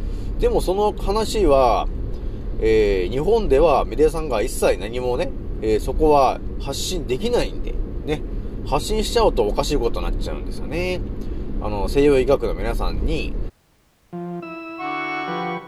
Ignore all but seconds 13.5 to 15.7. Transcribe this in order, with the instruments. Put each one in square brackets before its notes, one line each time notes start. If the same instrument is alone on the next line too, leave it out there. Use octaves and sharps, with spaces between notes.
[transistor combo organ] F3
E4 E6
[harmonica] D3 F#4 C#6
[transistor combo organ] F3 G4 B4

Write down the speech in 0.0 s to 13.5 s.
でもその話は、えー日本ではメディアさんが一切何もね、えーそこは発信できないんで、ね、発信しちゃうとおかしいことになっちゃうんですよね。あの、西洋医学の皆さんに、